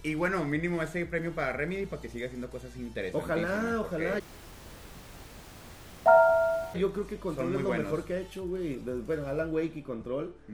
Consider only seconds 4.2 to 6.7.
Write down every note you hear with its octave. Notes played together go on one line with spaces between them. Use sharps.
E5 F#5 A#5 F6